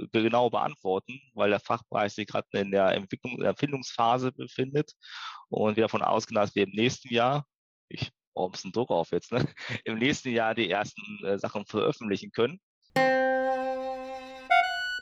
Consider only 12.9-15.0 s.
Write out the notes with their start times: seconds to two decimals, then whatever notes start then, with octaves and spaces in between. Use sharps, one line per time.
12.96 C4
14.50 F5 F#5
14.63 F#6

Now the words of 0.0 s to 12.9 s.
genau beantworten, weil der Fachbereich sich gerade in der Entwicklung, der Erfindungsphase befindet und wir davon ausgehen, dass wir im nächsten Jahr, ich baue ein Druck auf jetzt, ne, im nächsten Jahr die ersten äh, Sachen veröffentlichen können.